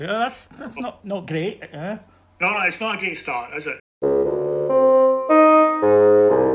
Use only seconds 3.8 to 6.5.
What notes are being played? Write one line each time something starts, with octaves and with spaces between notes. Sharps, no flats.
C#2
D2
C4
D#4
G#2
C2